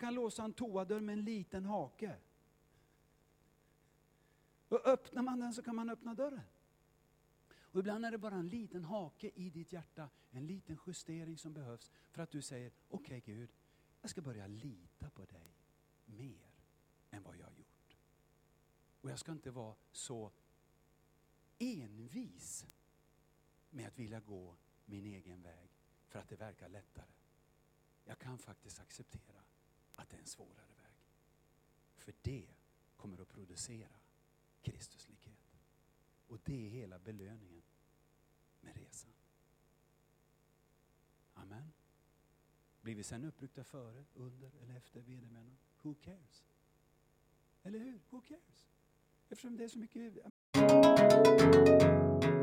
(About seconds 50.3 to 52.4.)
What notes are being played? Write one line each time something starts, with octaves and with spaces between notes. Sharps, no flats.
C#3 G#3 B3 C#4
D#4
E4
C#3 G#3 B3 F#4
A4
B4
F#2 C#3 E3 A4
F#4
D#5
F#2 C#3 E3
C#3 E3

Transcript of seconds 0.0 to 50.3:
kan låsa en toadörr med en liten hake. Och öppnar man den så kan man öppna dörren. Och ibland är det bara en liten hake i ditt hjärta, en liten justering som behövs för att du säger, okej okay, Gud, jag ska börja lita på dig mer än vad jag har gjort. Och jag ska inte vara så envis med att vilja gå min egen väg för att det verkar lättare jag kan faktiskt acceptera att det är en svårare väg. För det kommer att producera Kristuslikhet. Och det är hela belöningen med resan. Amen. Blir vi sen uppryckta före, under eller efter vedermännen? Who cares? Eller hur? Who cares? Eftersom det är så mycket, jag